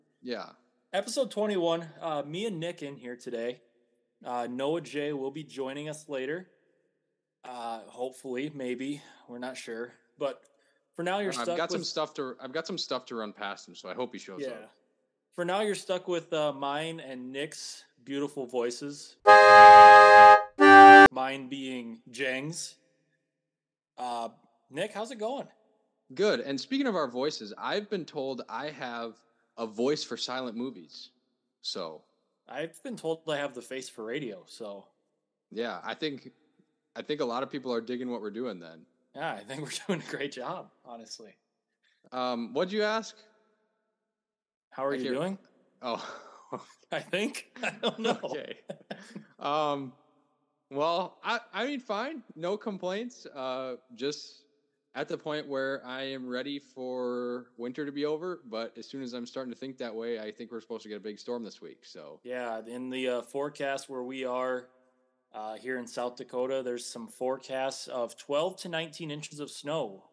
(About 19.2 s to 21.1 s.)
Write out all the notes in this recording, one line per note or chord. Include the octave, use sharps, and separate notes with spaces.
G#4 C5 D#5 G#5
D4 G4 D5 G5